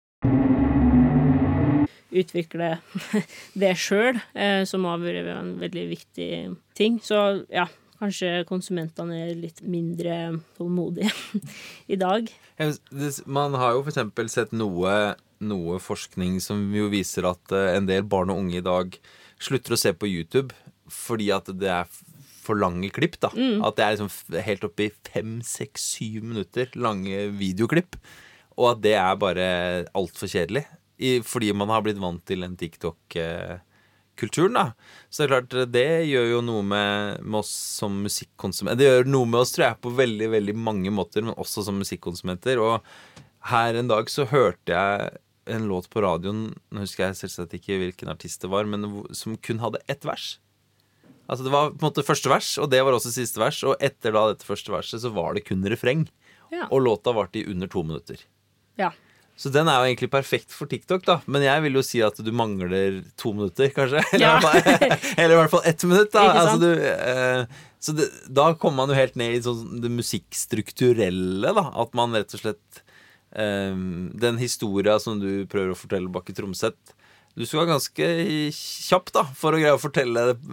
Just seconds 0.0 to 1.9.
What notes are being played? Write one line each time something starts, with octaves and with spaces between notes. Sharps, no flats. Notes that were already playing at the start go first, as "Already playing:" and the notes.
B2 C#4
C4
B2 C#4
C4
C#2 C#4
C#4
C#2
B3
D3 B3
D3
C4
F#2 C#4
F#2
B2 D4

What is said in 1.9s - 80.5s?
utvikle det sjøl, som har vært en veldig viktig ting. Så ja, kanskje konsumentene er litt mindre tålmodige i dag. Man har jo f.eks. sett noe, noe, forskning som jo viser at eh, en del barn og unge i dag slutter å se på YouTube fordi at det er for lange klipp. da. Mm. At det er liksom helt oppi fem, seks, syv minutter lange videoklipp. Og at det er bare altfor kjedelig. Fordi man har blitt vant til en TikTok. Eh, kulturen, da. Så det er klart, det gjør jo noe med, med oss som musikkonsumenter. Det gjør noe med oss, tror jeg, på veldig, veldig mange måter, men også som musikkonsumenter. Og her en dag så hørte jeg en låt på radioen, nå husker jeg selvsagt ikke hvilken artist det var, men som kun hadde ett vers. Altså Det var på en måte første vers, og det var også siste vers. Og etter da dette første verset så var det kun refreng. Ja. Og låta varte i under to minutter. Ja. Så den er jo egentlig perfekt for TikTok, da. Men jeg vil jo si at du mangler to minutter, kanskje. Eller, ja. eller i hvert fall ett minutt, da. Altså, du, eh, så det, da kommer man jo helt ned i sånn det musikkstrukturelle, da. At man rett og slett eh, Den historia som du prøver å fortelle bak i Tromsøt du skal være ganske kjapp da for å greie å fortelle